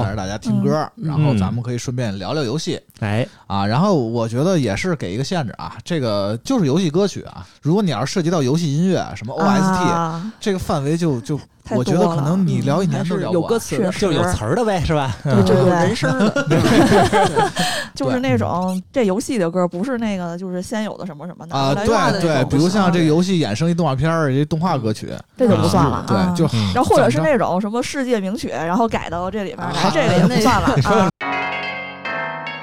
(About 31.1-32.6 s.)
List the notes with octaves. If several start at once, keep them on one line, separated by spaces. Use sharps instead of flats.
F#2 C#3 G#3 C#4 F#4
G#4
C5
C#5
C5
E2 D#3 A3 C4 C5
C#5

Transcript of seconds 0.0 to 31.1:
带着大家听歌，嗯。然后咱们可以顺便聊聊游戏。哎。啊。然后我觉得也是给一个限制啊，这个就是游戏歌曲啊。如果你要是涉及到游戏音乐，什么 OST、啊这个范围就就，太我觉得可能你聊一还年都是有歌。词的，就是有词儿的呗，是吧？对对就有对人声的。就是那种这游戏的歌，不是那个就是先有的什么什么的啊，对对，比如像这个啊游戏衍生一动画片儿，一动画歌曲，这就不算了。对，啊就嗯然后或者是那种什么世界名曲，然后改到这里面啊来，这个也不算了你 说的是啊。